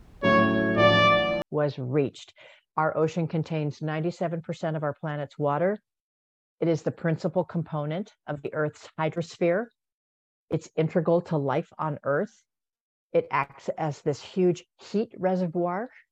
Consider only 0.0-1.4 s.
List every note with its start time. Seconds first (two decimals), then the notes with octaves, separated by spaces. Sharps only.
0.22 A2 F#3 A3 C#4 C#5
0.77 A1 A2 F3 D5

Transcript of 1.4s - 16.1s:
was reached. Our ocean contains 97% of our planet's water. It is the principal component of the Earth's hydrosphere. It's integral to life on Earth. It acts as this huge heat reservoir,